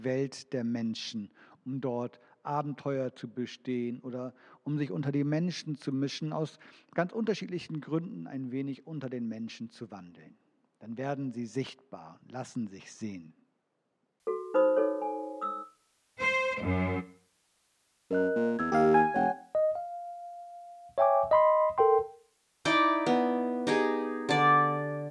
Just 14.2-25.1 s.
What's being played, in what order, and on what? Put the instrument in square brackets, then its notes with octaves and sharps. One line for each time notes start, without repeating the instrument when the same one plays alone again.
[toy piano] F#4 A4
D#4 B4 C5 B5 D#6
D#4 A4 C#5
G#5
D#6 E6
[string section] C5
F#2
[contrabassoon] F#2 [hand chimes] A#4 D#5 F#6
[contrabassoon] A#2
[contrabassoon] E2 [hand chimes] E6 G#6
[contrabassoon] D#2 [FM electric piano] G4 F5
[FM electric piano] G#5
[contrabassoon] F1 [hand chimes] C#5 F#5 G5
[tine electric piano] D#5
F5
C#5 E5 G5 G#5 D6
D#5 B5 C6
A4 A#4 G5 C6
[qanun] D#4 E4 D5 G5
B3
D#4 G4 G#4
D3 D5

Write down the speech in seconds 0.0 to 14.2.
Welt der Menschen, um dort Abenteuer zu bestehen oder um sich unter die Menschen zu mischen, aus ganz unterschiedlichen Gründen ein wenig unter den Menschen zu wandeln. Dann werden sie sichtbar, lassen sich sehen.